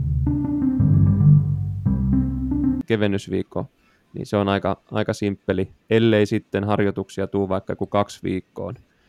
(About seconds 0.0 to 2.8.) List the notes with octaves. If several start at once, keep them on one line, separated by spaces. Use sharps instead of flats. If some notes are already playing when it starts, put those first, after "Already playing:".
Already playing: D2 C3
D4
D4
C4
A1 G2 D3 G3
E3
G3
D3
C2 C3 G3
C4
D4
C4